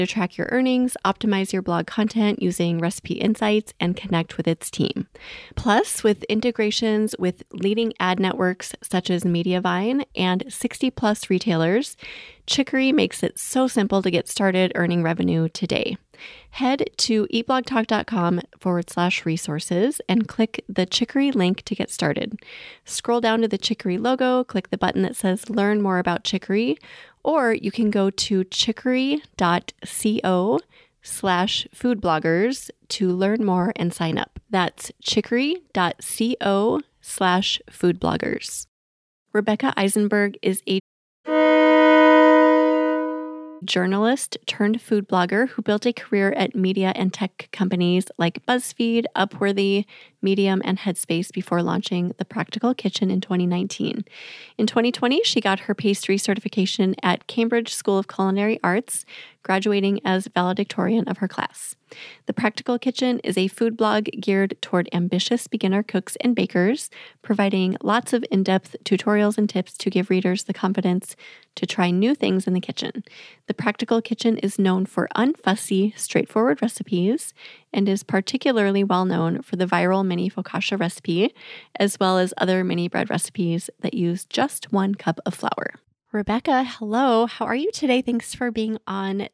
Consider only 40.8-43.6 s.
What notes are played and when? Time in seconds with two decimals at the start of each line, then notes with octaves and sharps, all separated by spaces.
41.29 D#4 B4